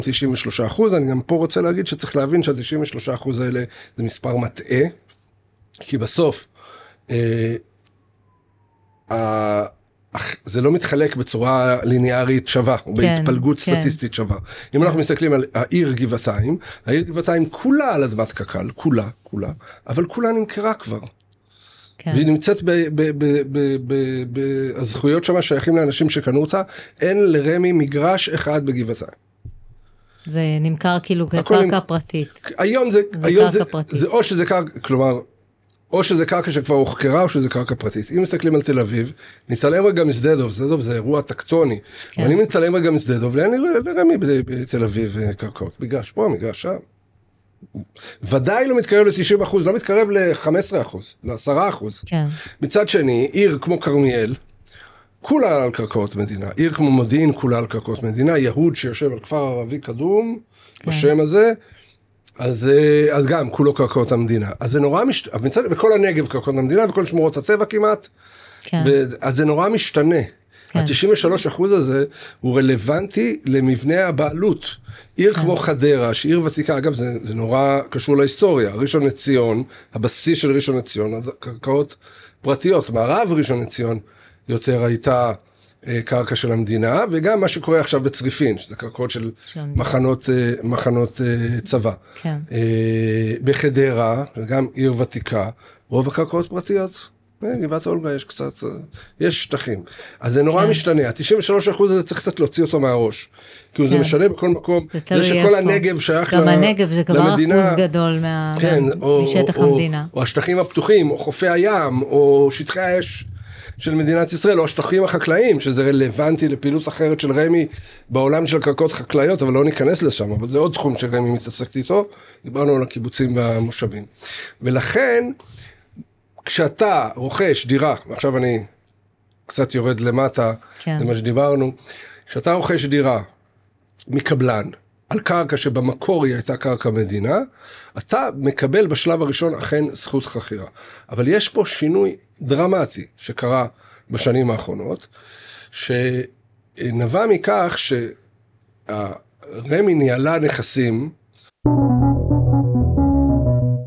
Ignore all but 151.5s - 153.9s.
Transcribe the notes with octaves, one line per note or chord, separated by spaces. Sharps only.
B2 D4
B2 C#4
B3
E1 C#4
E1
B2 D4
B2
C#4
B2
B3
E2
C#2 C#4
C#2
B2
B2
B2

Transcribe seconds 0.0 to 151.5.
93 אחוז, אני גם פה רוצה להגיד שצריך להבין שה-93 אחוז האלה זה מספר מטעה, כי בסוף, אה, ה- אך- זה לא מתחלק בצורה ליניארית שווה, כן, בהתפלגות כן. סטטיסטית שווה. אם אנחנו מסתכלים על העיר גבעתיים, העיר גבעתיים כולה על אדמת קק"ל, כולה, כולה, אבל כולה נמכרה כבר. כן. והיא נמצאת ב... ב, ב, ב, ב, ב הזכויות שמה שייכים לאנשים שקנו אותה, אין לרמ"י מגרש אחד בגבעתיים. זה נמכר כאילו כקרקע נמכר. פרטית. היום זה, זה היום זה, פרטית. זה או שזה קרקע, כלומר, או שזה קרקע שכבר הוחכרה או שזה קרקע פרטית. אם מסתכלים על תל אביב, נצלם רגע משדה דוב, שדה דוב זה אירוע טקטוני. כן. אבל אם נצלם רגע משדה דוב, לאן לרמי בתל אביב אה, קרקעות? מגרש פה, מגרש שם. ודאי לא מתקרב ל-90 אחוז, לא מתקרב ל-15 אחוז, ל-10 אחוז. כן. מצד שני, עיר כמו כרמיאל, כולה על קרקעות מדינה. עיר כמו מודיעין, כולה על קרקעות מדינה. יהוד שיושב על כפר ערבי קדום, כן. בשם הזה, אז, אה, אז גם כולו קרקעות המדינה. אז זה נורא משתנה, וכל הנגב קרקעות המדינה, וכל שמורות הטבע כמעט, כן. ו- אז זה נורא משתנה. כן. ה-93 אחוז הזה הוא רלוונטי למבנה הבעלות. עיר כן. כמו חדרה, שהיא עיר ותיקה, אגב זה, זה נורא קשור להיסטוריה, ראשון לציון, הבסיס של ראשון לציון, קרקעות פרטיות, מערב ראשון לציון יותר הייתה אה, קרקע של המדינה, וגם מה שקורה עכשיו בצריפין, שזה קרקעות של. מחנות, אה, מחנות אה, צבא. כן. אה, בחדרה, גם עיר ותיקה, רוב הקרקעות פרטיות. אה, גבעת אולגה יש קצת, אה, יש שטחים. אז זה נורא כן. משתנה, ה-93% הזה צריך קצת להוציא אותו מהראש. כאילו זה כן. משנה בכל מקום, זה זה שכל איפה. הנגב שייך גם ל- הנגב זה כבר למדינה. אחוז גדול מה- כן, מה- או, משטח או, המדינה. או השטחים הפתוחים, או חופי הים, או שטחי האש של מדינת ישראל, או השטחים החקלאיים, שזה רלוונטי לפעילות אחרת של רמ"י בעולם של קרקעות חקלאיות, אבל לא ניכנס לשם, אבל זה עוד תחום שרמ"י מתעסקת איתו, דיברנו על הקיבוצים והמושבים. ולכן, כשאתה רוכש דירה, ועכשיו אני קצת יורד למטה, כן. למה שדיברנו, כשאתה רוכש דירה מקבלן על קרקע שבמקור היא הייתה קרקע מדינה, אתה מקבל בשלב הראשון אכן זכות חכירה. אבל יש פה שינוי דרמטי שקרה בשנים האחרונות, שנבע מכך שרמ"י ניהלה נכסים